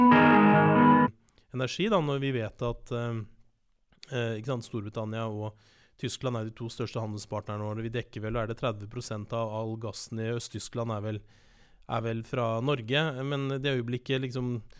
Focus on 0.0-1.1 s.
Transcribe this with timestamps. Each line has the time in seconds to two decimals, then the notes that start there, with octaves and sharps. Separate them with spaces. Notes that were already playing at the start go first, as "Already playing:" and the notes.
Already playing: B3
0.11 D#3 G#4 A#4
0.33 G#3
0.54 D#3
0.75 B3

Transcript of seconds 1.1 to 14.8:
energi, da, når vi vet at sant, Storbritannia og Tyskland er de to største handelspartnerne våre. Vi dekker vel, og er det 30% av all gassen i Øst-Tyskland er er vel fra Norge. Men det øyeblikket liksom,